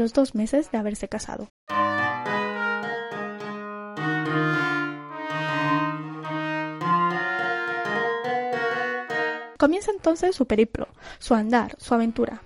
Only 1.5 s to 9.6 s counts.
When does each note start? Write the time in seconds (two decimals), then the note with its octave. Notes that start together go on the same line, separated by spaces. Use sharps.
1.69 G#2 D5
1.98 B2
2.25 G#3 B4
2.55 A#4
2.83 A#3
3.11 G#3
3.40 G#3
3.97 D#3 F#4
4.25 D#3 F4
4.53 D3
5.11 D#4
5.30 D#3
5.48 D3
5.61 D3
5.68 D#3
6.24 D#3 D#4
6.81 F3 F4
7.10 F#3
7.39 A#3
7.67 A#3
7.85 G#3
7.95 A#3
8.24 B3
8.53 A#3 F#4
8.71 B3
9.09 A#3 D#4